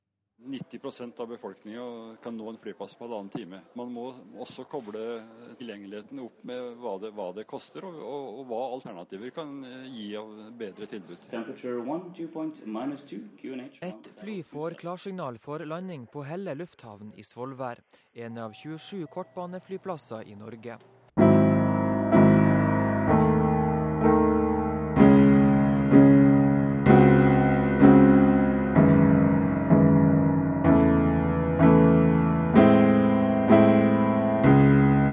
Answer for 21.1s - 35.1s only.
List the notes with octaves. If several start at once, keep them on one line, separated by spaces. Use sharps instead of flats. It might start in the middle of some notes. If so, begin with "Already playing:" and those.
G#1 G#2 F#3 C4 E4
G#1 G#2 F#3 C4 E4
D#2 D#3 A3
D#2 D#3 A3
C#2 C#3 G#3 C#4
C#2 C#3 G#3 C#4
C#2 C#3 G#3 C4 F#4
C#2 C#3 G#3 C4 F#4
G#1 F#2 E3 G#3
G#1 F#2 E3 G#3
E2 C#3 E3 A3
E2 C#3 E3 A3
A2 G#3 C4 E4
A2 G#3 C4 E4
C#2 C#3 G#3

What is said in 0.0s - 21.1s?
90% av befolkninga kan nå en flyplass på halvannen time. Man må også koble tilgjengeligheten opp med hva det, hva det koster, og, og, og, hva alternativer kan gi av bedre tilbud. Et fly får klarsignal for landing på Helle lufthavn i Svolvær, en av 27 kortbaneflyplasser i Norge.